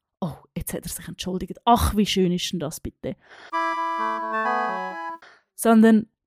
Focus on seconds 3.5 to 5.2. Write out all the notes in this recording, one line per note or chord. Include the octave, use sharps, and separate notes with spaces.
E4 B5 D6
E4
A3
A3
A5
B3 G#5 B5
F#3
E4